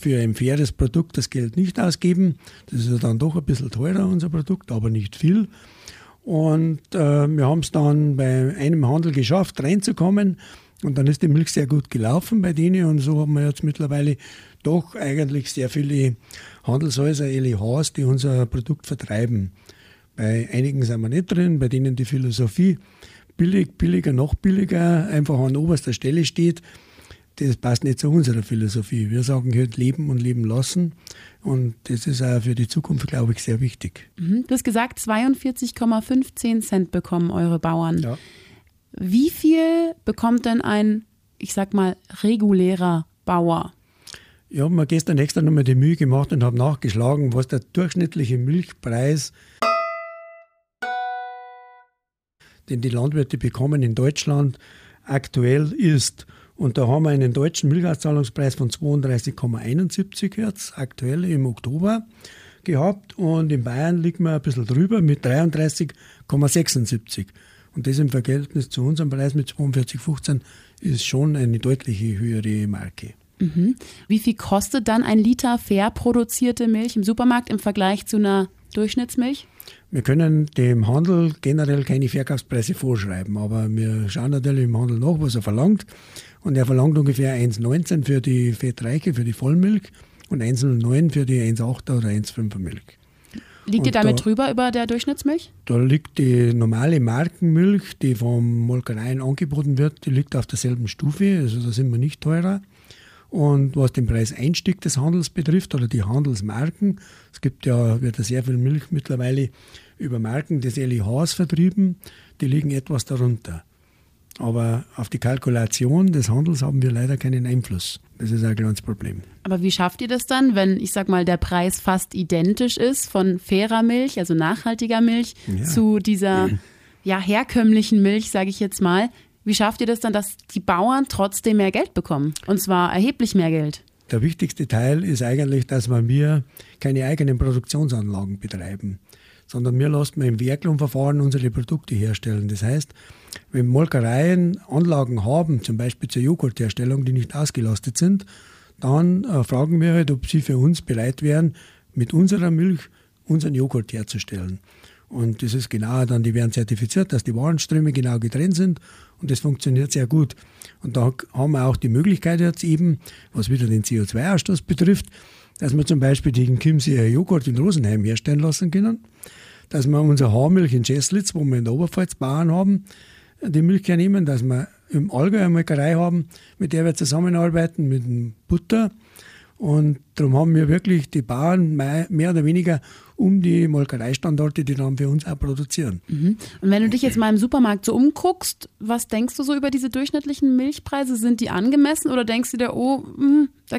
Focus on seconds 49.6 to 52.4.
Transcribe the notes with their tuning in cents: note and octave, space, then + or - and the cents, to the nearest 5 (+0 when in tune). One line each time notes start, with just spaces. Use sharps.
E5 +20 D#6 +0
B4 +0 F#5 +0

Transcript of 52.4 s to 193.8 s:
den die Landwirte bekommen in Deutschland, aktuell ist. Und da haben wir einen deutschen Milchauszahlungspreis von 32,71 jetzt aktuell im Oktober gehabt und in Bayern liegt man ein bisschen drüber mit 33,76. Und das im Verhältnis zu unserem Preis mit 42,15 ist schon eine deutliche höhere Marke. Mhm. Wie viel kostet dann ein Liter fair produzierte Milch im Supermarkt im Vergleich zu einer Durchschnittsmilch? Wir können dem Handel generell keine Verkaufspreise vorschreiben, aber wir schauen natürlich im Handel nach, was er verlangt. Und er verlangt ungefähr 1,19 für die Fettreiche, für die Vollmilch und 1,09 für die 1,8er oder 1,5er Milch. Liegt ihr damit da, drüber über der Durchschnittsmilch? Da liegt die normale Markenmilch, die vom Molkereien angeboten wird, die liegt auf derselben Stufe, also da sind wir nicht teurer. Und was den Preiseinstieg des Handels betrifft oder die Handelsmarken, es gibt ja, wird ja sehr viel Milch mittlerweile über Marken des LIHs vertrieben, die liegen etwas darunter. Aber auf die Kalkulation des Handels haben wir leider keinen Einfluss. Das ist ein kleines Problem. Aber wie schafft ihr das dann, wenn, ich sag mal, der Preis fast identisch ist von fairer Milch, also nachhaltiger Milch, ja. zu dieser ja, herkömmlichen Milch, sage ich jetzt mal? Wie schafft ihr das dann, dass die Bauern trotzdem mehr Geld bekommen? Und zwar erheblich mehr Geld. Der wichtigste Teil ist eigentlich, dass wir keine eigenen Produktionsanlagen betreiben sondern wir lassen im Werklohnverfahren unsere Produkte herstellen. Das heißt, wenn Molkereien Anlagen haben, zum Beispiel zur Joghurtherstellung, die nicht ausgelastet sind, dann äh, fragen wir halt, ob sie für uns bereit wären, mit unserer Milch unseren Joghurt herzustellen. Und das ist genau dann, die werden zertifiziert, dass die Warenströme genau getrennt sind und das funktioniert sehr gut. Und da haben wir auch die Möglichkeit jetzt eben, was wieder den CO2-Ausstoß betrifft, dass wir zum Beispiel den Chiemseer Joghurt in Rosenheim herstellen lassen können dass wir unsere Haarmilch in Cheslitz, wo wir in der Oberpfalz Bauern haben, die Milch hernehmen, dass wir im Allgäu eine Molkerei haben, mit der wir zusammenarbeiten, mit dem Butter. Und darum haben wir wirklich die Bauern mehr oder weniger um die Molkereistandorte, die dann für uns auch produzieren. Mhm. Und wenn du dich jetzt mal im Supermarkt so umguckst, was denkst du so über diese durchschnittlichen Milchpreise? Sind die angemessen oder denkst du dir, oh, mh, da